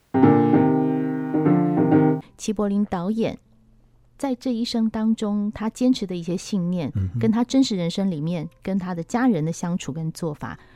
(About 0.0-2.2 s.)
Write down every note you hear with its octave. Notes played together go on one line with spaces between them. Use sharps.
C3
A#2 D3
C3 D#3
D#3
D3 F3
C3 D#3
C3 D#3